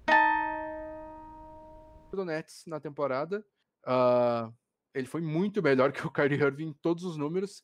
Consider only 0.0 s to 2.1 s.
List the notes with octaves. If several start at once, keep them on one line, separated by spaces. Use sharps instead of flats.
D#4 A5